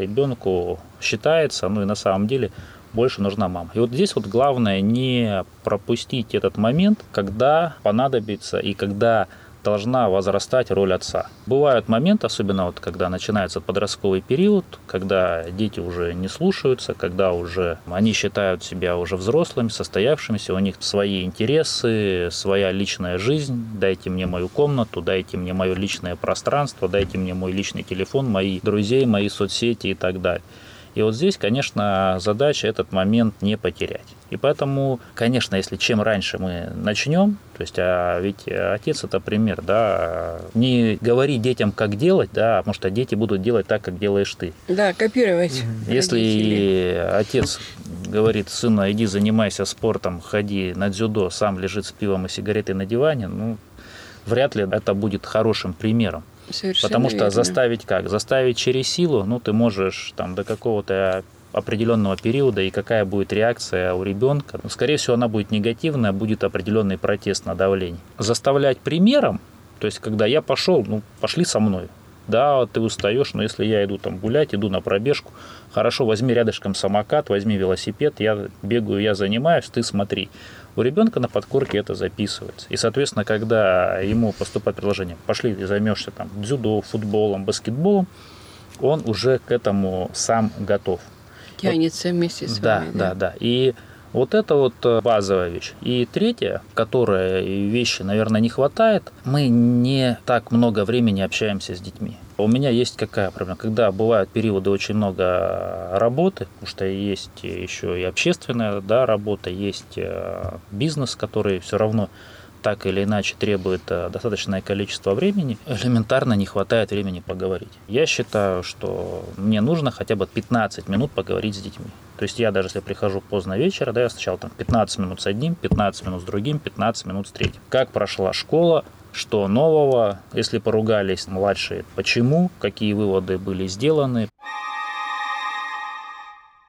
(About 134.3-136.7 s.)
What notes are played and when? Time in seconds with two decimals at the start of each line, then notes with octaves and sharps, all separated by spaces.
134.43 G#5 A5 C6 D6 D#6 A#6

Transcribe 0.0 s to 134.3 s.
ребенку считается, ну и на самом деле больше нужна мама. И вот здесь вот главное не пропустить этот момент, когда понадобится и когда должна возрастать роль отца. Бывают моменты, особенно вот когда начинается подростковый период, когда дети уже не слушаются, когда уже они считают себя уже взрослыми, состоявшимися, у них свои интересы, своя личная жизнь, дайте мне мою комнату, дайте мне мое личное пространство, дайте мне мой личный телефон, мои друзей, мои соцсети и так далее. И вот здесь, конечно, задача этот момент не потерять. И поэтому, конечно, если чем раньше мы начнем, то есть, а ведь отец это пример, да, не говори детям, как делать, да, потому что дети будут делать так, как делаешь ты. Да, копировать. Если родителей. отец говорит, сына, иди занимайся спортом, ходи на дзюдо, сам лежит с пивом и сигаретой на диване, ну, вряд ли это будет хорошим примером. Совершенно Потому что верно. заставить как? Заставить через силу, ну, ты можешь там до какого-то определенного периода и какая будет реакция у ребенка. Ну, скорее всего, она будет негативная, будет определенный протест на давление. Заставлять примером, то есть, когда я пошел, ну, пошли со мной. Да, ты устаешь, но если я иду там гулять, иду на пробежку, хорошо, возьми рядышком самокат, возьми велосипед, я бегаю, я занимаюсь, ты смотри. У ребенка на подкорке это записывается. И, соответственно, когда ему поступает предложение, пошли, ты займешься там дзюдо, футболом, баскетболом, он уже к этому сам готов. Тянется вот, вместе с да, вами. Да, да, да. И вот это вот э, базовая вещь. И третья, которой вещи, наверное, не хватает, мы не так много времени общаемся с детьми. У меня есть какая проблема? Когда бывают периоды очень много работы, потому что есть еще и общественная да, работа, есть э, бизнес, который все равно так или иначе требует э, достаточное количество времени, элементарно не хватает времени поговорить. Я считаю, что мне нужно хотя бы 15 минут поговорить с детьми. То есть я даже если прихожу поздно вечера, да, я сначала там 15 минут с одним, 15 минут с другим, 15 минут с третьим. Как прошла школа, что нового, если поругались младшие, почему, какие выводы были сделаны,